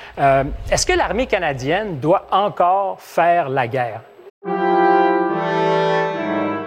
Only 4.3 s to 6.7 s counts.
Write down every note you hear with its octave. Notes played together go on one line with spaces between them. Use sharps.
F3 F#3 E4 F4 G4
E3 G3 A3
G#2 D#3 F#3 G3 E4